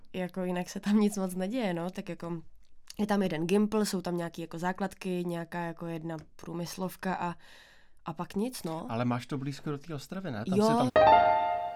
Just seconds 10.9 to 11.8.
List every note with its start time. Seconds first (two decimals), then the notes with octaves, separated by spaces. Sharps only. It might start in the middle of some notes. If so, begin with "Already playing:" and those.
10.96 D#5
11.01 G5
11.07 A5
11.12 F5